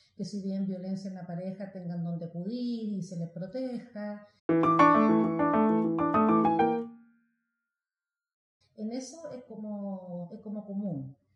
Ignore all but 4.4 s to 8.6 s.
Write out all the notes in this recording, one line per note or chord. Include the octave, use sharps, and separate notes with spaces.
E3
E3 D6
D4 C#6
A3
E3
E3
D4
A3
E3
E3
D4 D6
A3 D#6
E3 D6
E3 G#5
A#3 G5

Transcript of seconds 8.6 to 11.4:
En eso es como, es como común